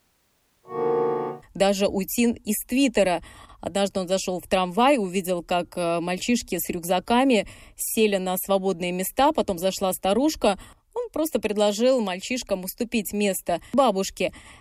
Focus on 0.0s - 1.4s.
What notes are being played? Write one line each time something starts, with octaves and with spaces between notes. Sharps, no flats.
B2 D3 D#3 F3 A#3 F#4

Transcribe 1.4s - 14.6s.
даже уйти из Твиттера. Однажды он зашел в трамвай, увидел, как э, мальчишки с рюкзаками сели на свободные места, потом зашла старушка, он просто предложил мальчишкам уступить место бабушке